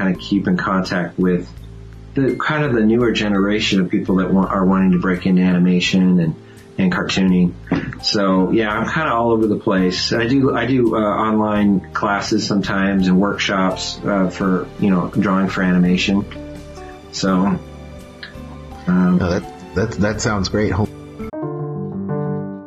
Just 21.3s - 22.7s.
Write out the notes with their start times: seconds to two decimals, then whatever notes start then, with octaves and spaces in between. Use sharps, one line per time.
21.33 D#4
21.42 D3 F4
21.59 D3
21.75 G2
21.92 G2
22.09 D3 D4
22.26 G2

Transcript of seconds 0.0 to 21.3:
kind of keep in contact with the kind of the newer generation of people that want, are wanting to break into animation and and cartooning. So yeah, I'm kind of all over the place. I do I do uh, online classes sometimes and workshops uh, for you know drawing for animation. So um, no, that that that sounds great.